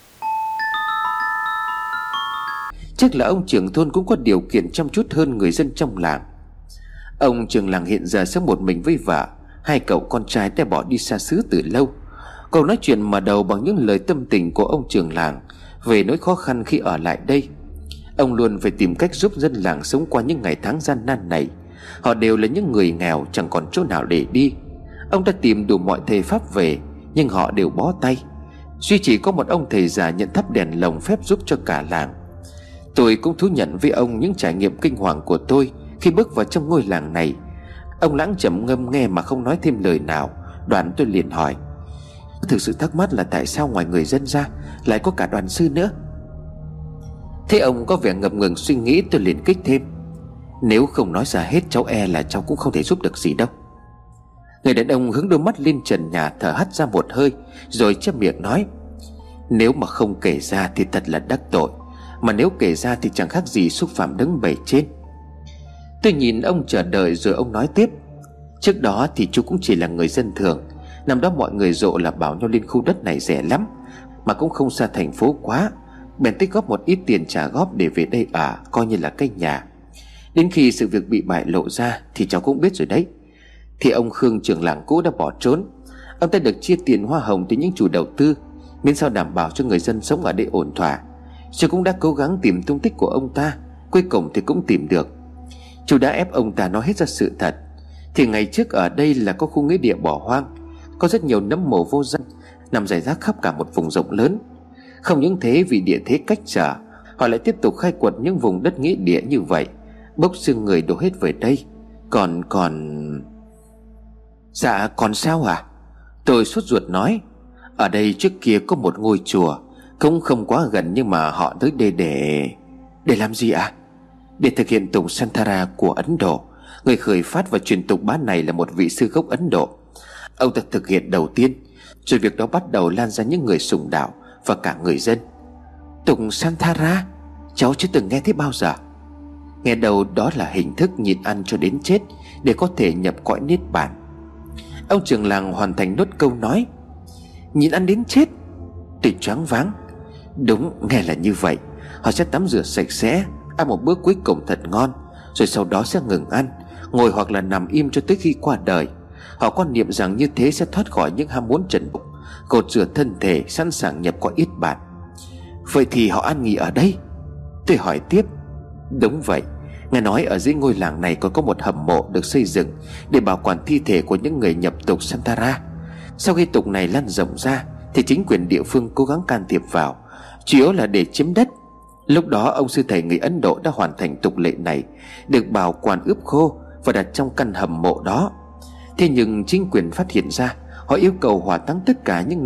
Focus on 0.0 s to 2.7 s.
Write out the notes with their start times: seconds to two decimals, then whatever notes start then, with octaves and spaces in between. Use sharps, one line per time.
0.22 A5
0.59 A6
0.74 D#6
0.88 E6
1.05 B5
1.20 A6
1.46 E6
1.68 B5
1.93 F6
2.14 C#6
2.34 D#6
2.48 G#6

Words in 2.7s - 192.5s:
Chắc là ông trưởng thôn cũng có điều kiện chăm chút hơn người dân trong làng. Ông trưởng làng hiện giờ sống một mình với vợ, Hai cậu con trai đã bỏ đi xa xứ từ lâu. Cậu nói chuyện mở đầu bằng những lời tâm tình của ông trưởng làng, Về nỗi khó khăn khi ở lại đây. Ông luôn phải tìm cách giúp dân làng sống qua những ngày tháng gian nan này. Họ đều là những người nghèo, chẳng còn chỗ nào để đi. Ông đã tìm đủ mọi thầy pháp về, Nhưng họ đều bó tay. Duy chỉ có một ông thầy già nhận thắp đèn lồng phép giúp cho cả làng. Tôi cũng thú nhận với ông những trải nghiệm kinh hoàng của tôi Khi bước vào trong ngôi làng này. Ông lãng chậm ngâm nghe mà không nói thêm lời nào, đoạn tôi liền hỏi Thực sự thắc mắc là tại sao ngoài người dân ra Lại có cả đoàn sư nữa? Thế ông có vẻ ngập ngừng suy nghĩ tôi liền kích thêm. Nếu không nói ra hết cháu e là cháu cũng không thể giúp được gì đâu. Người đàn ông hướng đôi mắt lên trần nhà thở hắt ra một hơi, Rồi chép miệng nói, Nếu mà không kể ra thì thật là đắc tội, Mà nếu kể ra thì chẳng khác gì xúc phạm đứng bầy trên. Tôi nhìn ông chờ đợi rồi ông nói tiếp, Trước đó thì chú cũng chỉ là người dân thường Năm đó mọi người rộ là bảo nhau lên khu đất này rẻ lắm, Mà cũng không xa thành phố quá. Bèn tích góp một ít tiền trả góp để về đây ở, Coi như là cây nhà. Đến khi sự việc bị bại lộ ra Thì cháu cũng biết rồi đấy. Thì ông Khương trưởng làng cũ đã bỏ trốn. Ông ta được chia tiền hoa hồng từ những chủ đầu tư, Miễn sao đảm bảo cho người dân sống ở đây ổn thỏa. Cháu cũng đã cố gắng tìm tung tích của ông ta, Cuối cùng thì cũng tìm được. Chú đã ép ông ta nói hết ra sự thật. Thì ngày trước ở đây là có khu nghĩa địa bỏ hoang. Có rất nhiều nấm mồ vô danh, Nằm rải rác khắp cả một vùng rộng lớn. Không những thế, vì địa thế cách trở, Họ lại tiếp tục khai quật những vùng đất nghĩa địa như vậy. Bốc xương người đổ hết về đây. Còn còn Dạ còn sao à Tôi sốt ruột nói. Ở đây trước kia có một ngôi chùa, Cũng không quá gần nhưng mà họ tới đây để Để làm gì ạ? À? Để thực hiện tục Santara của Ấn Độ. Người khởi phát và truyền tục bá này là một vị sư gốc Ấn Độ. Ông ta thực hiện đầu tiên. Rồi việc đó bắt đầu lan ra những người sùng đạo Và cả người dân. Tùng Santara, Cháu chưa từng nghe thấy bao giờ. Nghe đầu đó là hình thức nhịn ăn cho đến chết Để có thể nhập cõi niết bàn. Ông trưởng làng hoàn thành nốt câu nói, Nhịn ăn đến chết. Tôi choáng váng, Đúng nghe là như vậy. Họ sẽ tắm rửa sạch sẽ, Ăn một bữa cuối cùng thật ngon, Rồi sau đó sẽ ngừng ăn, Ngồi hoặc là nằm im cho tới khi qua đời. Họ quan niệm rằng như thế sẽ thoát khỏi những ham muốn trần bụng Cột rửa thân thể, sẵn sàng nhập qua ít bạn Vậy thì họ ăn nghỉ ở đây? Tôi hỏi tiếp. Đúng vậy. Nghe nói ở dưới ngôi làng này còn có một hầm mộ được xây dựng Để bảo quản thi thể của những người nhập tục Santara. Sau khi tục này lan rộng ra, Thì chính quyền địa phương cố gắng can thiệp vào, Chủ yếu là để chiếm đất. Lúc đó, ông sư thầy người Ấn Độ đã hoàn thành tục lệ này, Được bảo quản ướp khô Và đặt trong căn hầm mộ đó. Thế nhưng chính quyền phát hiện ra, Họ yêu cầu hỏa táng tất cả những